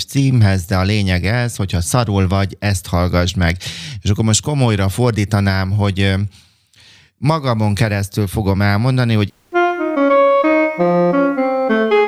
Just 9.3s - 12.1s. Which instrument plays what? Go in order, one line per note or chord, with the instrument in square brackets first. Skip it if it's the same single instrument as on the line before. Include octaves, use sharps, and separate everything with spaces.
[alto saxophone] F4
D#4
C#4
C#5
D#4
F3
C#4
C4
A3
G#4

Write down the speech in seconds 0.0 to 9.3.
címhez, de a lényeg ez, hogyha szarul vagy, ezt hallgass meg. És akkor most komolyra fordítanám, hogy magamon keresztül fogom elmondani, hogy